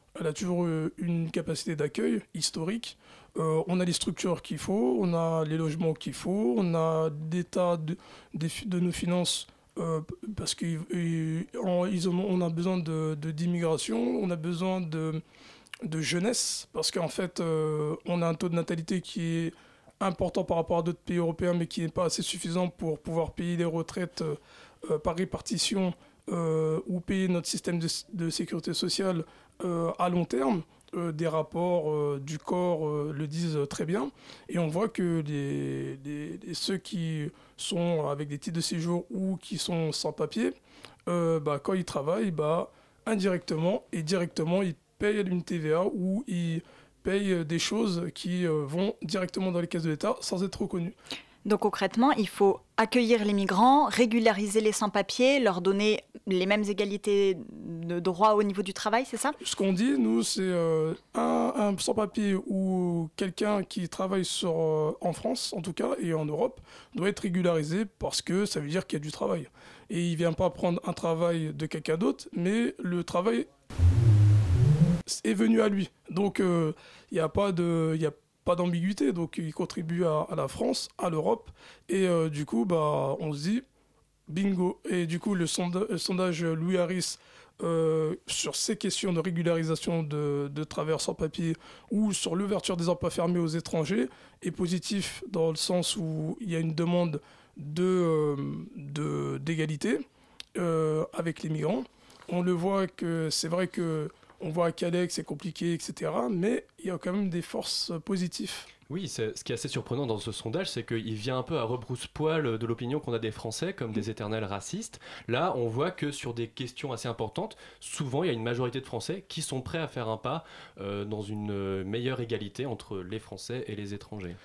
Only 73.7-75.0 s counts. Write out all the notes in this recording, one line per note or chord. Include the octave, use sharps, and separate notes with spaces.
F2
F#2
A#2
G#2
F#2
B2
D3
D#3
F3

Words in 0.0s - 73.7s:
elle a toujours une capacité d'accueil historique. on a les structures qu'il faut, on a les logements qu'il faut, on a l'état de, de, nos finances euh, parce qu'on a besoin d'immigration, de, on a besoin de, de jeunesse, parce qu'en fait, euh, on a un taux de natalité qui est important par rapport à d'autres pays européens, mais qui n'est pas assez suffisant pour pouvoir payer les retraites euh, par répartition ou payer notre système de, de sécurité sociale à long terme. Euh, des rapports euh, du corps euh, le disent très bien. Et on voit que ceux qui sont avec des titres de séjour ou qui sont sans papier, bah, quand ils travaillent, bah, indirectement et directement, ils payent une TVA ou ils payent des choses qui vont directement dans les caisses de l'État sans être reconnus. Donc concrètement, il faut accueillir les migrants, régulariser les sans-papiers, leur donner les mêmes égalités de droits au niveau du travail, c'est ça? Ce qu'on dit, nous, c'est euh, un, sans-papier ou quelqu'un qui travaille euh, en France, en tout cas, et en Europe, doit être régularisé parce que ça veut dire qu'il y a du travail. Et il ne vient pas prendre un travail de quelqu'un d'autre, mais le travail